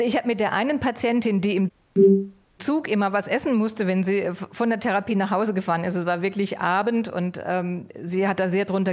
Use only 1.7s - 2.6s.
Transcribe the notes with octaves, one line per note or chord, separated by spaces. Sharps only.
G3